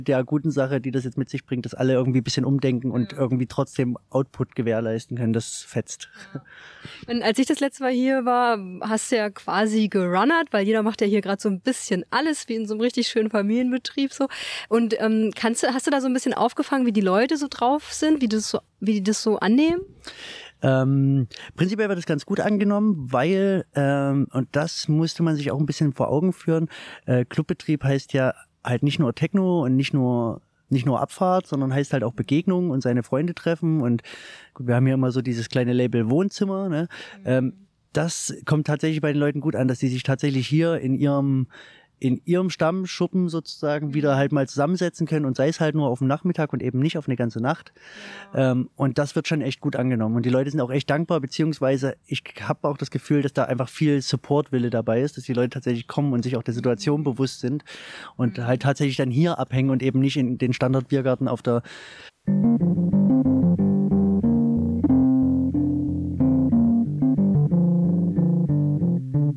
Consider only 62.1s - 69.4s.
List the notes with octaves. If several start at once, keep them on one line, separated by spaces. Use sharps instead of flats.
D3 G3
A#3
G2 F3
F3
D3 G3
C4
G2 C4
F3
D3 G3
F2 G3
D3 A#3
F2
D4
C3 C4
F2
C3 D4
F2
D3 C4
G2 A#3
D3
C4
G2 G3
D3
D3 F3
G2
D3 F3
G2 D3
C3 F3
D3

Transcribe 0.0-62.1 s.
der guten Sache, die das jetzt mit sich bringt, dass alle irgendwie ein bisschen umdenken und irgendwie trotzdem Output gewährleisten können. Das fetzt. Ja. Und als ich das letzte Mal hier war, hast du ja quasi gerunnert, weil jeder macht ja hier gerade so ein bisschen alles, wie in so einem richtig schönen Familienbetrieb so. Und ähm, kannst du, hast du da so ein bisschen aufgefangen, wie die Leute so drauf sind, wie das so, wie die das so annehmen? Ähm, prinzipiell wird das ganz gut angenommen, weil, ähm, und das musste man sich auch ein bisschen vor Augen führen, äh, Clubbetrieb heißt ja halt nicht nur Techno und nicht nur nicht nur Abfahrt, sondern heißt halt auch Begegnung und seine Freunde treffen. Und gut, wir haben hier immer so dieses kleine Label Wohnzimmer. Ne? Mhm. Ähm, das kommt tatsächlich bei den Leuten gut an, dass die sich tatsächlich hier in ihrem in ihrem Stammschuppen sozusagen wieder halt mal zusammensetzen können und sei es halt nur auf dem Nachmittag und eben nicht auf eine ganze Nacht. Ja. Ähm, und das wird schon echt gut angenommen. Und die Leute sind auch echt dankbar, beziehungsweise ich habe auch das Gefühl, dass da einfach viel Supportwille dabei ist, dass die Leute tatsächlich kommen und sich auch der Situation mhm. bewusst sind und mhm. halt tatsächlich dann hier abhängen und eben nicht in den Standardbiergarten auf der